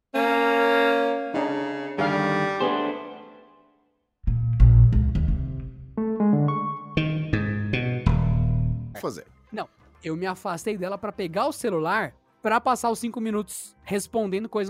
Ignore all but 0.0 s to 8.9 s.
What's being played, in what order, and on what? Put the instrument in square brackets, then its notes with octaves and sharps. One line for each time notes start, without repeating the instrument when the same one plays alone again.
[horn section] A#3 C#4
[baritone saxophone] C#3 [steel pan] D4 D#4
[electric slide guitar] G2 D3 D#3 [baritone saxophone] G3 [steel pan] G#4 F5
[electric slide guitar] A3 D4 C5 [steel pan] B3 G#4
[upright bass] A#2
A#1
C#2
D#2
C3
[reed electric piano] A3
G#3
D3
C#6
[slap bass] D#3
G#2
B2
D#1